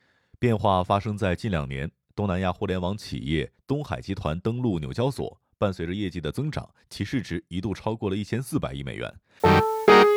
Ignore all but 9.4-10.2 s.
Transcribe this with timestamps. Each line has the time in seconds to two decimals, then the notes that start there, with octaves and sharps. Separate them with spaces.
9.44 F#2 D#3 G3 A4
9.88 G3 A#3 D#4 F#4 G#4 A#4